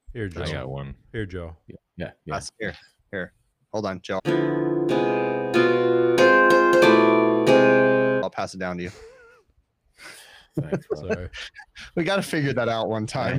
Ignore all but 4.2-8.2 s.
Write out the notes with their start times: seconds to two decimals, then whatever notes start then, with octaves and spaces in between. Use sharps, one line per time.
4.25 D3 F3 B3 E4
4.89 C3 G#3 B3
5.54 B2 B3 F4
6.18 G#3 C4 F4 C5
6.50 C5
6.73 C5
6.82 B2 A3 E4 D5
7.47 C3 G#3 C4